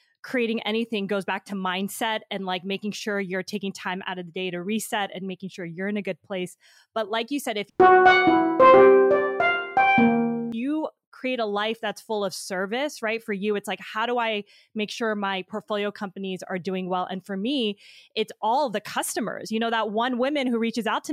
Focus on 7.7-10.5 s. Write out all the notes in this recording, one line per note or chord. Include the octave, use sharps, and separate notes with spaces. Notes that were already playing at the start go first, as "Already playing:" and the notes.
F#4
F#5
E4
C5
G4
D5
F5
G5
A#3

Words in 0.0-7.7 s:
creating anything goes back to mindset and like making sure you're taking time out of the day to reset and making sure you're in a good place but like you said if